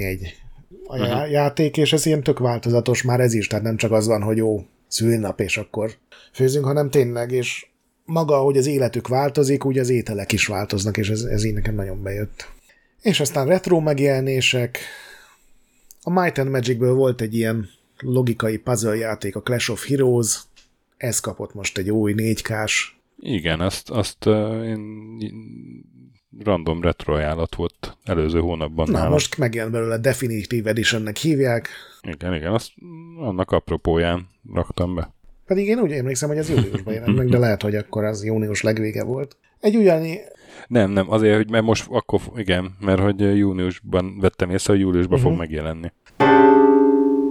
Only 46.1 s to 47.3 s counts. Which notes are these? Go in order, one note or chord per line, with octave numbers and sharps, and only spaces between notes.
C#3 D4 G4 C5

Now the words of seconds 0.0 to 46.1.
egy a uh-huh. játék, és ez ilyen tök változatos már ez is, tehát nem csak az van, hogy jó, szülnap, és akkor főzünk, hanem tényleg, és maga, hogy az életük változik, úgy az ételek is változnak, és ez, ez így nekem nagyon bejött. És aztán retro megjelenések. A Might and Magicből volt egy ilyen logikai puzzle játék, a Clash of Heroes, ez kapott most egy új 4K-s. Igen, azt, azt én random retro ajánlat volt előző hónapban. Na, nálam. most megjelent belőle Definitive Editionnek hívják. Igen, igen, azt annak apropóján raktam be. Pedig én úgy emlékszem, hogy ez júliusban jelent meg, de lehet, hogy akkor az június legvége volt. Egy ugyani... Nem, nem, azért, hogy mert most akkor, igen, mert hogy júniusban vettem észre, hogy júliusban uh-huh. fog mhm. megjelenni.